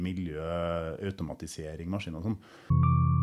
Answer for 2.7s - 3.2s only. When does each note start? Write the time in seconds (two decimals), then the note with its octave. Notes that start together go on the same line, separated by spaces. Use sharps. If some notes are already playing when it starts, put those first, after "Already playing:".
Already playing: F2 C3 E3 C#6
2.83 D6